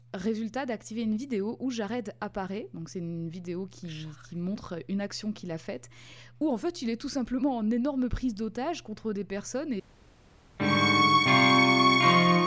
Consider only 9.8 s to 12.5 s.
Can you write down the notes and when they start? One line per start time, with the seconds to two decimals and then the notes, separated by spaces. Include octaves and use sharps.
10.60 G#2 D3 G3 C#6
11.26 C3 G3 F4
12.00 F3 D#4 F4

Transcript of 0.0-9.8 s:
résultat d'activer une vidéo où Jared apparaît. Donc c'est une vidéo qui, qui, montre une action qu'il a faite, où en fait il est tout simplement en énorme prise d'otage contre des personnes et